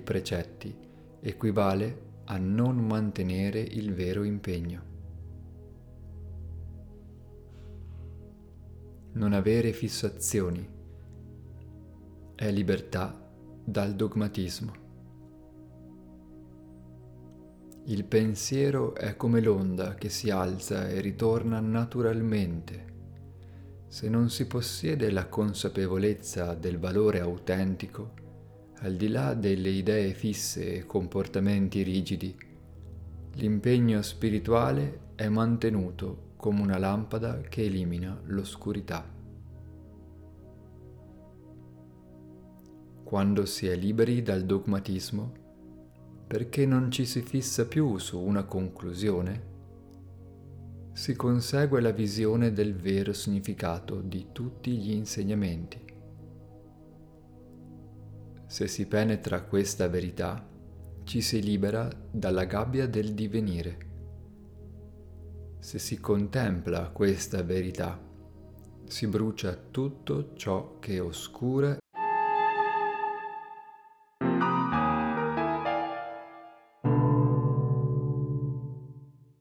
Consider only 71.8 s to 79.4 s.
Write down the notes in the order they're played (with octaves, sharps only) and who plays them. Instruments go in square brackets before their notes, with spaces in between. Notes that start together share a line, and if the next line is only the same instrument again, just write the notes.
[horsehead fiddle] G#4 A5
[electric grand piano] C3 F3 A#3 C4
A#5 B5 D6 D#6 F#6
D#2 G#5 D6 D#6
A#4 A#5
E4 A4 G#5
D5 F5 G5 G#5
[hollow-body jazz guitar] C#2 B2 D3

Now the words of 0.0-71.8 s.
precetti equivale a non mantenere il vero impegno. Non avere fissazioni è libertà dal dogmatismo. Il pensiero è come l'onda che si alza e ritorna naturalmente. Se non si possiede la consapevolezza del valore autentico, al di là delle idee fisse e comportamenti rigidi, l'impegno spirituale è mantenuto come una lampada che elimina l'oscurità. Quando si è liberi dal dogmatismo, perché non ci si fissa più su una conclusione, si consegue la visione del vero significato di tutti gli insegnamenti. Se si penetra questa verità, ci si libera dalla gabbia del divenire. Se si contempla questa verità, si brucia tutto ciò che oscura